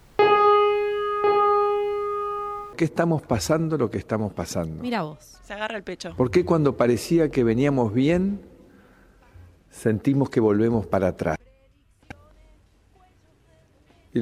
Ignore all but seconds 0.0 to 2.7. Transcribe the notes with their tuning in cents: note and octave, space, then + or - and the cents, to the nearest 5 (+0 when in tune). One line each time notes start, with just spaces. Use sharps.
G#4 -10
G#4 -20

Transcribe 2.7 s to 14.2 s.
qué estamos pasando lo que estamos pasando. Mira vos. Se agarra el pecho. ¿Por qué cuando parecía que veníamos bien, sentimos que volvemos para atrás? Y